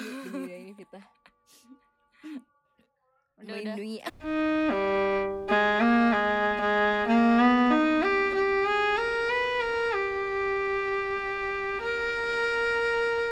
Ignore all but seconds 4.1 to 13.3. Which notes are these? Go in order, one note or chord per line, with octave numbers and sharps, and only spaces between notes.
D#4
G3
G#3
A#3
G#3
G#3
A#3
B3
D#4
G4
G4
G#4
A#4
B4
A#4
G4
A#4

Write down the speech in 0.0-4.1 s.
Gini, gini, ini fitnah Udah, melindungi udah.